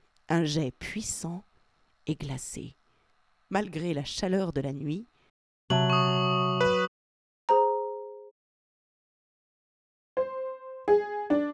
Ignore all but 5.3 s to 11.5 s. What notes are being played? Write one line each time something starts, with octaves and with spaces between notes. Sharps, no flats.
C3 F#3 E5 A5 F#7
C#6 D#6
B4
G#4 C5 A#5
C5
G#4
D4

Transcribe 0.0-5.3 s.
un jet puissant et glacé. Malgré la chaleur de la nuit,